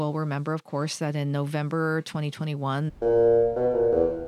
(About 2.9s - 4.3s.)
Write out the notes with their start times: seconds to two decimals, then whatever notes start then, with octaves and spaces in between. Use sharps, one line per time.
3.02 A#2
3.56 B2
3.74 A#2
3.92 E2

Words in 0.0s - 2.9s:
will remember, of course, that in November 2021